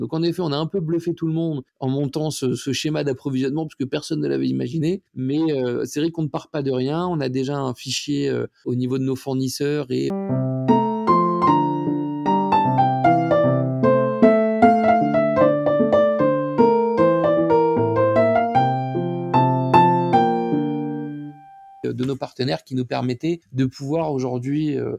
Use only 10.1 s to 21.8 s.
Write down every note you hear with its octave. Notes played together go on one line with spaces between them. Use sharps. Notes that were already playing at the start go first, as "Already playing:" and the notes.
Already playing: G3
C3
A3 A#5
F3 C6
C6
D3 A#5
D3
G3 A#5
A5
C3
G5
E3 F5
D5
C3
A3 C5
A3 E5
A3 F5
E5
F5
D3
E5
C5
D3 D5
D5
A3
D5
D3 C5
A3 A#4
E3 C5
D5
E3
A#4
A2 A#4
C5
A#3 E5
F5
C3 G5
F3
C3 A5
F3 A5
A#3 G5
D3